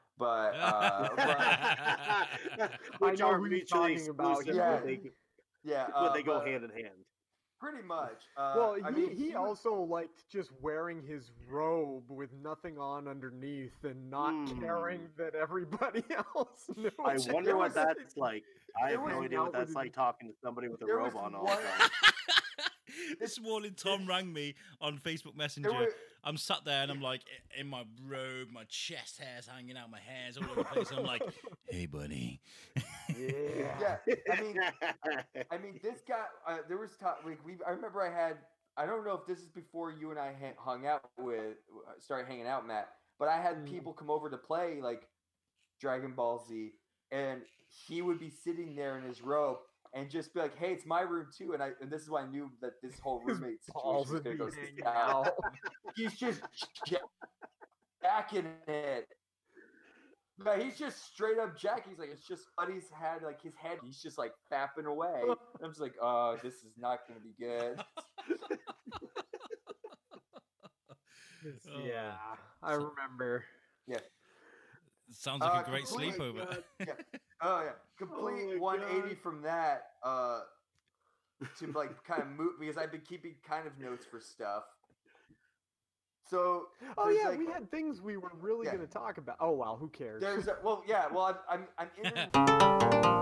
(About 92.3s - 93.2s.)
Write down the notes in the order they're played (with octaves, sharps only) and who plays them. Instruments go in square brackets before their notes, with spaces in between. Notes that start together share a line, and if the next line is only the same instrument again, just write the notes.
[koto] C#3
A4
G3
A#2
D4
F3